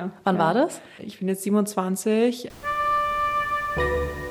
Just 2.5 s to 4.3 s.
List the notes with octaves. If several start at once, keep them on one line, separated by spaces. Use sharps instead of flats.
D5
D2 B4 A#6